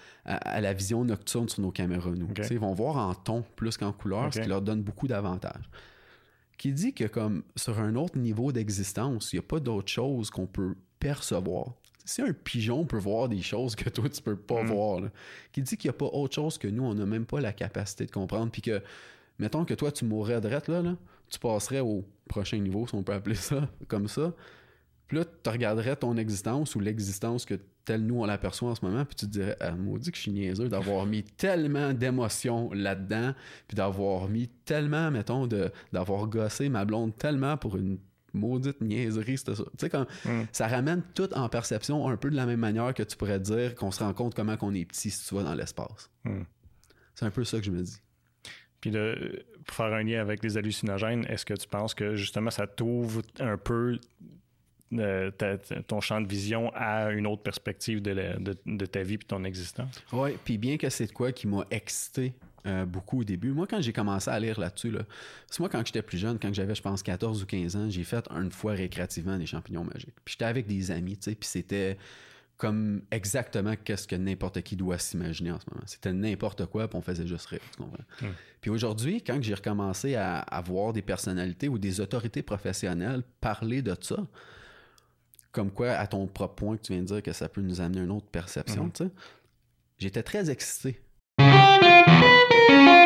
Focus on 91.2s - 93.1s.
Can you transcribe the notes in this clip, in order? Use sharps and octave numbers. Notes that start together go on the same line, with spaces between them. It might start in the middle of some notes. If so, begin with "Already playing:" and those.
C#3
G4
F4
E2
B4
A#4
C#4
F4